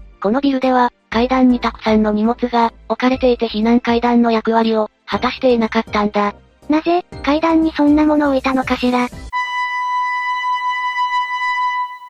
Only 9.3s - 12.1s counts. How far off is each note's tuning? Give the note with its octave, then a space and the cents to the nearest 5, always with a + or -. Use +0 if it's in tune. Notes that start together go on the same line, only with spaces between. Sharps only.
B5 +10